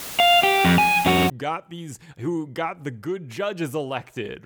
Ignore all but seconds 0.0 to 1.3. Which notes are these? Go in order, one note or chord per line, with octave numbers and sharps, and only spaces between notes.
F5
G4
F2
G#5
F2 F#4